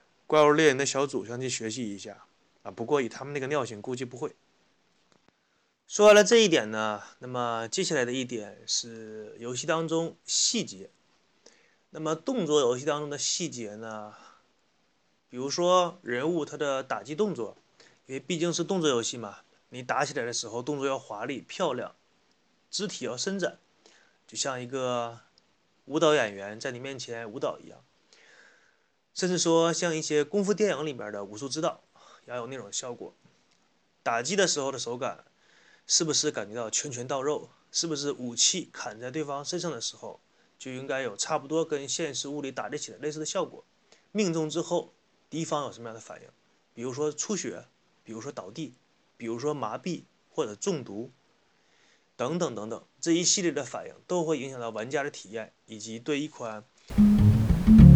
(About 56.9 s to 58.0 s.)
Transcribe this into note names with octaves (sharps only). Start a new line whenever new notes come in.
G#3
G#2
F#2 A2
E3
A3 D#4
C#2 F3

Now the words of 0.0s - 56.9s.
怪物猎人的小组上去学习一下啊。不过以他们那个尿性，估计不会。说完了这一点呢，那么接下来的一点是游戏当中细节。那么动作游戏当中的细节呢，比如说人物他的打击动作，因为毕竟是动作游戏嘛，你打起来的时候动作要华丽漂亮，肢体要伸展，就像一个舞蹈演员在你面前舞蹈一样。甚至说像一些功夫电影里面的武术指导，要有那种效果。打击的时候的手感，是不是感觉到拳拳到肉？是不是武器砍在对方身上的时候，就应该有差不多跟现实物理打在一起的类似的效果？命中之后，敌方有什么样的反应？比如说出血，比如说倒地，比如说麻痹或者中毒，等等等等，这一系列的反应都会影响到玩家的体验以及对一款